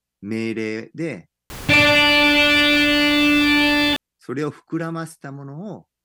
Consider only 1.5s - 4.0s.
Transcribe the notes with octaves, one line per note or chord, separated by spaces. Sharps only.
D4 D5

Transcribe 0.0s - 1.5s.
命令で、